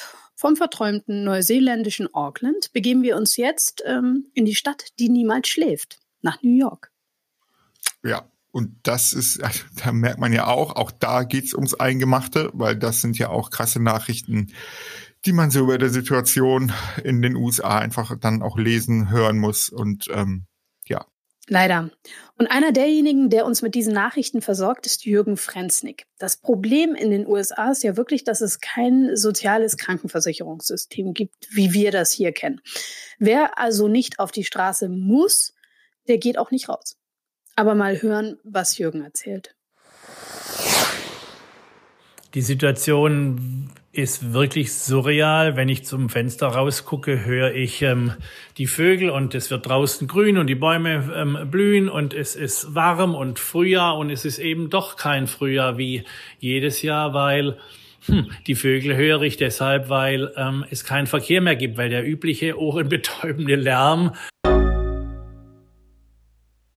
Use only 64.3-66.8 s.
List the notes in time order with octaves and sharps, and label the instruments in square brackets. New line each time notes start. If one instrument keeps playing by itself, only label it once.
[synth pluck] A1 C#4 F#4 D#5 A6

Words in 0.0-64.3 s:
Vom verträumten neuseeländischen Auckland begeben wir uns jetzt ähm, in die Stadt, die niemals schläft, nach New York. Ja, und das ist, da merkt man ja auch, auch da geht's ums Eingemachte, weil das sind ja auch krasse Nachrichten, die man so über der Situation in den USA einfach dann auch lesen, hören muss und ähm, ja. Leider. Und einer derjenigen, der uns mit diesen Nachrichten versorgt, ist Jürgen Frenznick. Das Problem in den USA ist ja wirklich, dass es kein soziales Krankenversicherungssystem gibt, wie wir das hier kennen. Wer also nicht auf die Straße muss, der geht auch nicht raus. Aber mal hören, was Jürgen erzählt. Die Situation ist wirklich surreal. Wenn ich zum Fenster rausgucke, höre ich ähm, die Vögel und es wird draußen grün und die Bäume ähm, blühen und es ist warm und Frühjahr und es ist eben doch kein Frühjahr wie jedes Jahr, weil hm, die Vögel höre ich deshalb, weil ähm, es keinen Verkehr mehr gibt, weil der übliche ohrenbetäubende Lärm